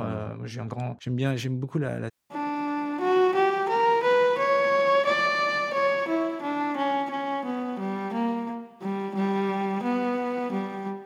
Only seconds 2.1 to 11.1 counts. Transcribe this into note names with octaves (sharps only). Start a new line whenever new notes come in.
D4
F#4
G4
A#4
B4
C#5
D5
C#5
E4
D4
C#4
C#4
B3
G3
A#3
G3
G3
B3
G3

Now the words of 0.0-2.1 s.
Euh, moi, j'ai un grand, j'aime bien, j'aime beaucoup la, la,